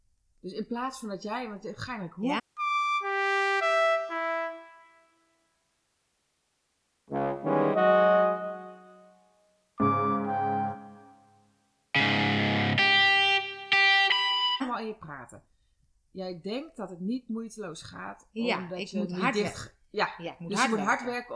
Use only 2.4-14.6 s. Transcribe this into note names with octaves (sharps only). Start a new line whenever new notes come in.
D6
G4
E5
E4
C#2
D#3 E3 G3 G#3 B3 C#4
F#3 G#3 F#4 D#5
G#2 C#3 D6
G5
G#2 C#3
G4
G4
B5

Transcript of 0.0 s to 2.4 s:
Dus in plaats van dat jij, want ga ik hoor Ja?